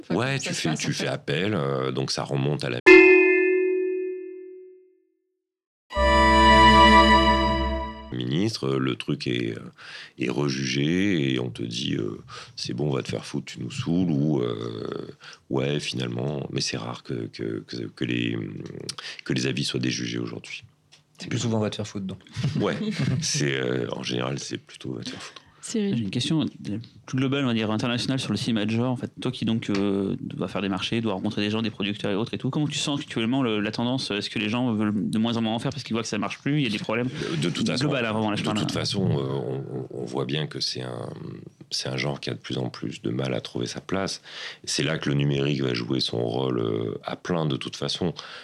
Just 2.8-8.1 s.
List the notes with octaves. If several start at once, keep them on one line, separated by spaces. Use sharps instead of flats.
E4 F#4 A6 C7 D#7 E7
C2 A3 E4 D5 B5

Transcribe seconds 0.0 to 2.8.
Enfin, Ouais, tu fais, passe, tu en fais appel, euh, donc ça remonte à la